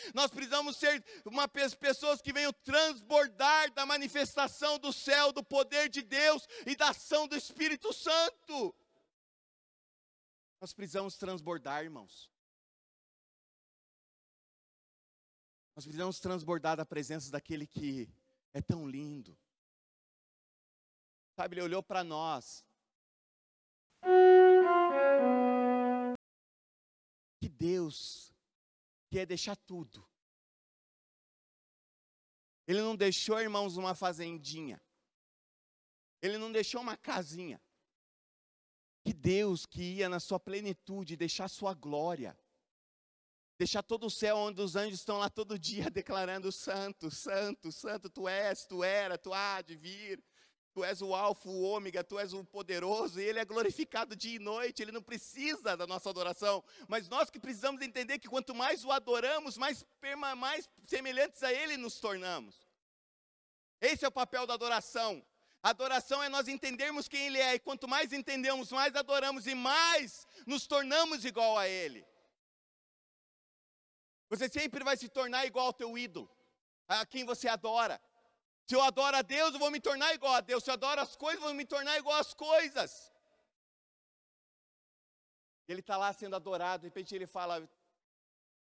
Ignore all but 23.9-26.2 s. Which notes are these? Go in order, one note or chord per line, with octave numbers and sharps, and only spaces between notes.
F#4
F4
C#4
B3